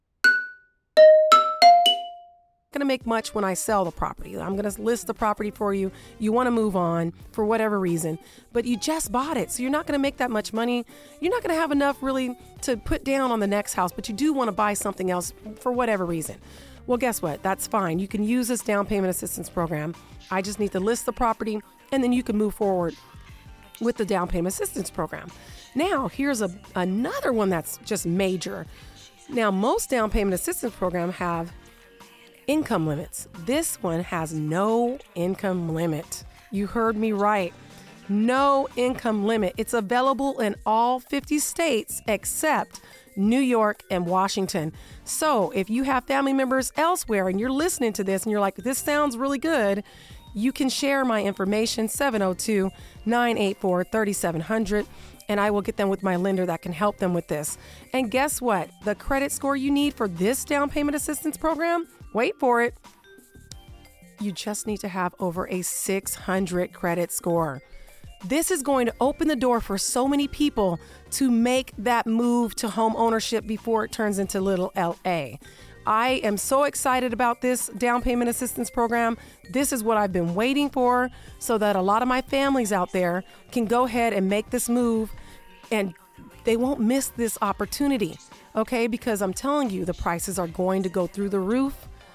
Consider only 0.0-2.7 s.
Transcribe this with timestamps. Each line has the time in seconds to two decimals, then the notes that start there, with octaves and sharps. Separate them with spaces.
0.24 F#6
0.97 D#5
1.32 E6
1.62 F5
1.86 F#7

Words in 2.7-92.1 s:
going to make much when I sell the property. I'm going to list the property for you. You want to move on for whatever reason, but you just bought it. So, you're not going to make that much money. You're not going to have enough really to put down on the next house, but you do want to buy something else for whatever reason. Well, guess what? That's fine. You can use this down payment assistance program. I just need to list the property and then you can move forward with the down payment assistance program. Now, here's a, another one that's just major. Now, most down payment assistance programs have income limits. This one has no income limit. You heard me right. No income limit. It's available in all 50 states except New York and Washington. So, if you have family members elsewhere and you're listening to this and you're like, this sounds really good, you can share my information 702 984 3700 and I will get them with my lender that can help them with this. And guess what? The credit score you need for this down payment assistance program, wait for it. You just need to have over a 600 credit score. This is going to open the door for so many people to make that move to home ownership before it turns into little LA. I am so excited about this down payment assistance program. This is what I've been waiting for so that a lot of my families out there can go ahead and make this move and they won't miss this opportunity. Okay, because I'm telling you, the prices are going to go through the roof